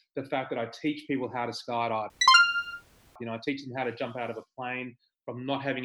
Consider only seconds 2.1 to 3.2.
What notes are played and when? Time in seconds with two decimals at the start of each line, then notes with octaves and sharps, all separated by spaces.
2.21 B6
2.28 C6
2.34 F6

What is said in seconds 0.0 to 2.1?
the fact that I teach people how to skydive.